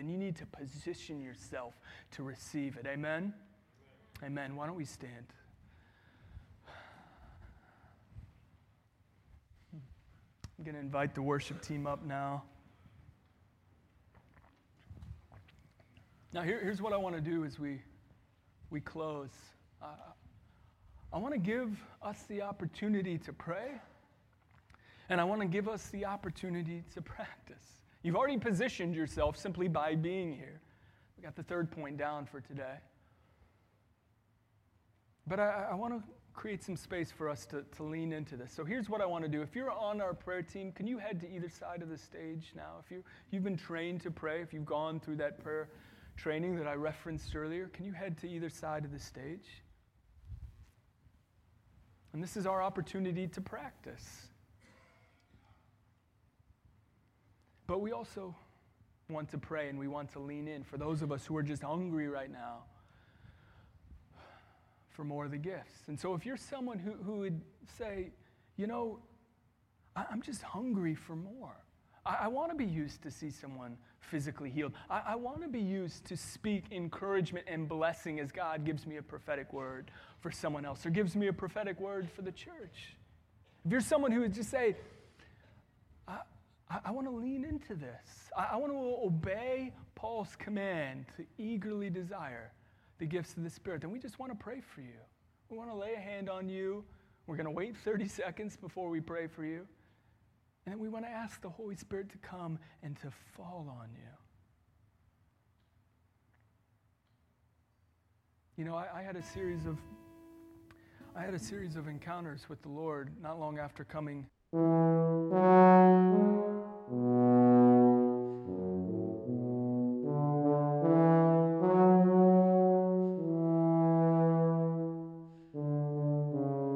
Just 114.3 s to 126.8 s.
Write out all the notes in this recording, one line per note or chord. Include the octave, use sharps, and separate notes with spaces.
E3
F#3
G#3
B2
F#2
A2
B2
D3
D3
E3
F#3
F#3
E3
D3
D3
C#3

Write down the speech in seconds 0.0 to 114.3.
Then you need to position yourself to receive it. Amen? Amen. Amen. Why don't we stand? I'm going to invite the worship team up now. Now, here, here's what I want to do as we, we close. Uh, I want to give us the opportunity to pray. And I want to give us the opportunity to practice. You've already positioned yourself simply by being here. We got the third point down for today. But I, I want to create some space for us to, to lean into this. So here's what I want to do. If you're on our prayer team, can you head to either side of the stage now? If you, you've been trained to pray, if you've gone through that prayer training that I referenced earlier, can you head to either side of the stage? And this is our opportunity to practice. But we also want to pray and we want to lean in for those of us who are just hungry right now for more of the gifts. And so if you're someone who, who would say, you know, I'm just hungry for more. I, I want to be used to see someone physically healed. I, I want to be used to speak encouragement and blessing as God gives me a prophetic word for someone else or gives me a prophetic word for the church. If you're someone who would just say, I, I want to lean into this. I, I want to obey Paul's command to eagerly desire the gifts of the Spirit. And we just want to pray for you. We want to lay a hand on you. We're going to wait 30 seconds before we pray for you. And then we want to ask the Holy Spirit to come and to fall on you. You know, I, I, had a series of I had a series of encounters with the Lord not long after coming